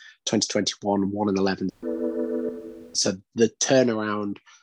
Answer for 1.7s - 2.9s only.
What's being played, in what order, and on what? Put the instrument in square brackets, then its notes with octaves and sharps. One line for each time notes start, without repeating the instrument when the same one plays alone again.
[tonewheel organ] B3 E4 A4 B4 D5